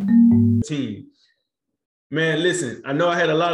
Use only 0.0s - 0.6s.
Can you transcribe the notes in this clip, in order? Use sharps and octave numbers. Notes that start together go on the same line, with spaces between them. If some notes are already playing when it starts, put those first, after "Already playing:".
Already playing: G3
A#3
G#2